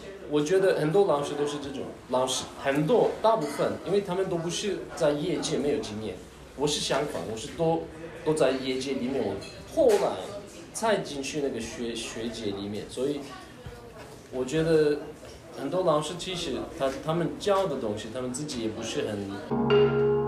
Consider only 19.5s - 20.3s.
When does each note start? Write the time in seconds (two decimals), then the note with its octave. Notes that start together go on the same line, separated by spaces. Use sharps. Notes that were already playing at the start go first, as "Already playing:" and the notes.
Already playing: C#2 C#3 A#3
19.70 G#4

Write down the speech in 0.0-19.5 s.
我觉得很多老师都是这种老师，很多大部分，因为他们都不是在业界没有经验。我是相反，我是都都在业界里面，我后来才进去那个学学界里面，所以我觉得很多老师其实他他们教的东西，他们自己也不是很